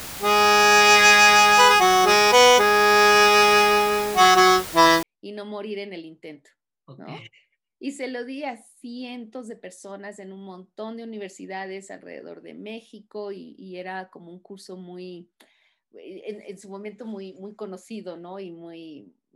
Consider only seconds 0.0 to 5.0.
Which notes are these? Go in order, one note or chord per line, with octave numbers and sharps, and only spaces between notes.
G#3 G#4
B4
G#4
F#3 F#4
G#3 G#4
B3 B4
G#3 G#4
F#3 F#4
F#3 F#4
E3 E4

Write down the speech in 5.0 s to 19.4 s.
y no morir en el intento. Y se lo di a cientos de personas en un montón de universidades alrededor de México y, era como un curso muy, en, su momento muy, muy conocido, ¿no? Y muy,